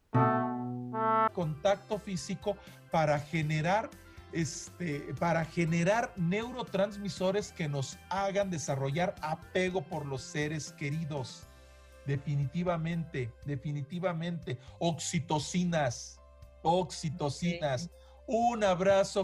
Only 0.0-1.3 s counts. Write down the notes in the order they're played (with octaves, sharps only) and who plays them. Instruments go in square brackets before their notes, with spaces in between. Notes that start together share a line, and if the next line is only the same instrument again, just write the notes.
[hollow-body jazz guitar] B2 [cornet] A3
[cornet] A3